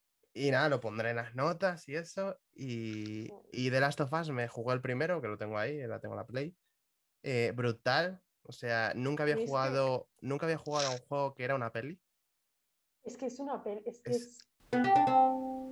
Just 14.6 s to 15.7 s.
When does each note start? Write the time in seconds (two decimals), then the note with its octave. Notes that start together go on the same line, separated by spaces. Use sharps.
14.73 B3
14.84 G4
14.96 D4
15.07 C4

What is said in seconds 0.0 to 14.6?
y nada, lo pondré en las notas y eso. Y, y The Last of Us me jugó el primero, que lo tengo ahí, la tengo en la Play. Eh, brutal. O sea, nunca había jugado, nunca había jugado a un juego que era una peli. Es que es una peli, es que Es- es,